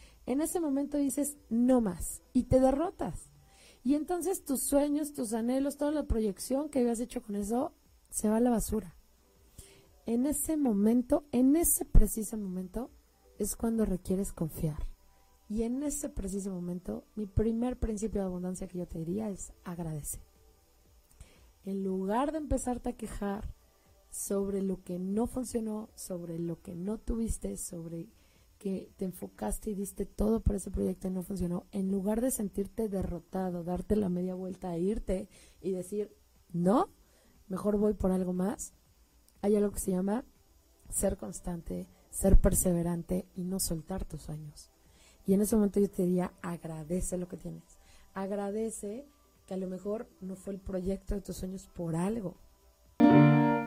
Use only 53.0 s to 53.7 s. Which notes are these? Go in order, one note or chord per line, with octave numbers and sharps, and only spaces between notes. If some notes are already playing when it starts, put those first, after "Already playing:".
Already playing: A#3 D4
D3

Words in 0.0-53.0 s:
en ese momento dices no más y te derrotas. Y entonces tus sueños, tus anhelos, toda la proyección que habías hecho con eso se va a la basura. En ese momento, en ese preciso momento, es cuando requieres confiar. Y en ese preciso momento, mi primer principio de abundancia que yo te diría es agradece. En lugar de empezarte a quejar sobre lo que no funcionó, sobre lo que no tuviste, sobre que te enfocaste y diste todo por ese proyecto y no funcionó, en lugar de sentirte derrotado, darte la media vuelta e irte y decir, no, mejor voy por algo más, hay algo que se llama ser constante, ser perseverante y no soltar tus sueños. Y en ese momento yo te diría, agradece lo que tienes. Agradece que a lo mejor no fue el proyecto de tus sueños por algo.